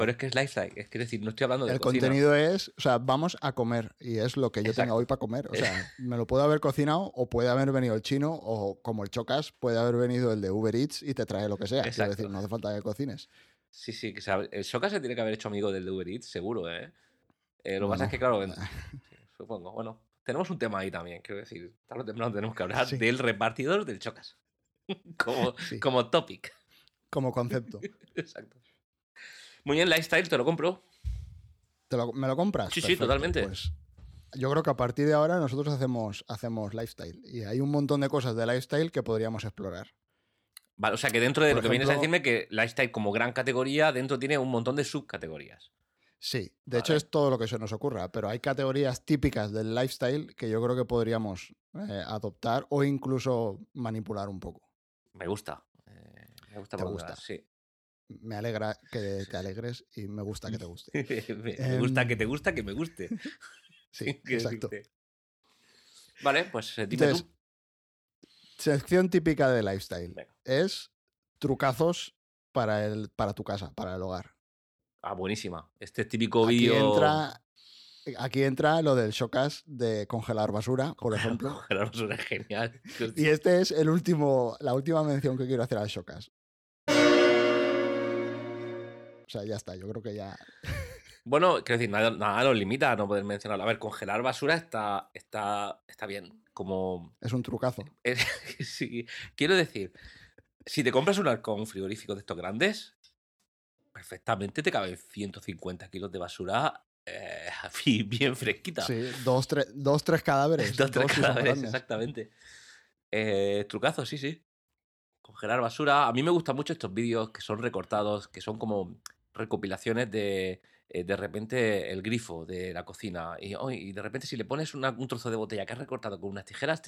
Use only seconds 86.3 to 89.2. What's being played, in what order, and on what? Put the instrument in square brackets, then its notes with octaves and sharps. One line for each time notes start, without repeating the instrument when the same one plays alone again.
[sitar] A#2 C#4 D4